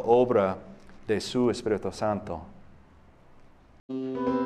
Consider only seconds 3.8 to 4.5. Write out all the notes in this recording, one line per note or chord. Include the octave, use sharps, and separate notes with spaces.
C3
B3
C4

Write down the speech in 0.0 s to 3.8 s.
obra de su Espíritu Santo.